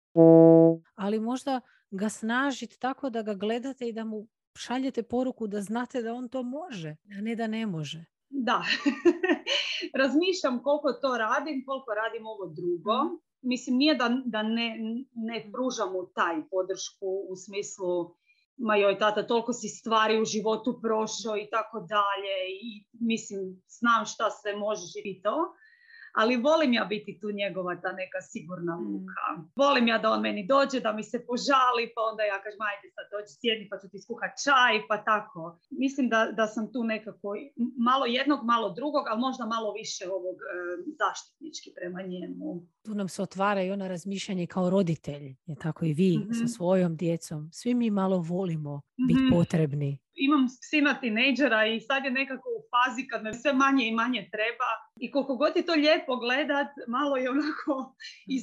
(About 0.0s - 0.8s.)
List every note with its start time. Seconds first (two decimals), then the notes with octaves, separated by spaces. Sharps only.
0.17 E3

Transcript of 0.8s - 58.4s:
Ali možda ga snažiti tako da ga gledate i da mu šaljete poruku da znate da on to može, a ne da ne može. Da, razmišljam koliko to radim, koliko radim ovo drugo. Mhm mislim nije da, da ne, ne pružam mu taj podršku u smislu ma joj tata toliko si stvari u životu prošao i tako dalje i mislim znam šta sve možeš i to ali volim ja biti tu njegova ta neka sigurna mm. luka. Volim ja da on meni dođe, da mi se požali, pa onda ja kažem, ajde sad dođi sjedni pa ću ti skuhat čaj, pa tako. Mislim da, da sam tu nekako malo jednog, malo drugog, ali možda malo više ovog e, zaštitnički prema njemu. Tu nam se otvara i ono razmišljanje kao roditelj, je tako i vi sa mhm. svojom djecom. Svi mi malo volimo biti mhm. potrebni imam sina tinejdžera i sad je nekako u fazi kad me sve manje i manje treba i koliko god je to lijepo gledat, malo je onako i mhm.